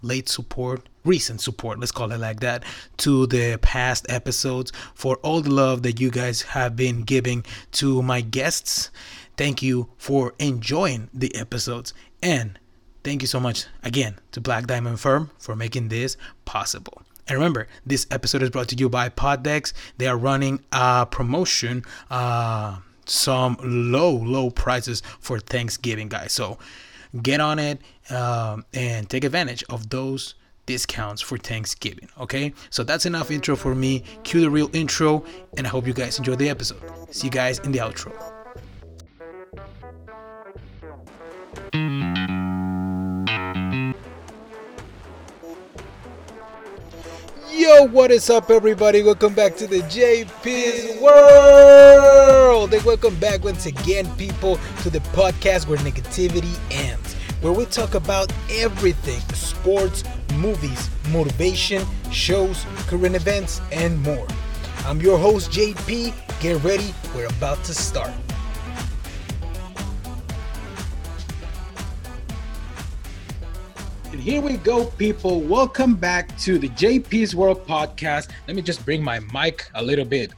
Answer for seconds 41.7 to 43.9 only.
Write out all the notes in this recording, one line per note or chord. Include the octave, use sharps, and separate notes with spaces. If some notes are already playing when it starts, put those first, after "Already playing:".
D#3
C#3
F2
F#2
F#2
A2
F#2
F#2
C3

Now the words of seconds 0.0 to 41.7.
late support recent support, let's call it like that, to the past episodes, for all the love that you guys have been giving to my guests. Thank you for enjoying the episodes. And thank you so much again to Black Diamond Firm for making this possible. And remember, this episode is brought to you by Poddex. They are running a promotion, uh, some low, low prices for Thanksgiving, guys. So get on it um, and take advantage of those discounts for Thanksgiving. Okay, so that's enough intro for me. Cue the real intro, and I hope you guys enjoy the episode. See you guys in the outro.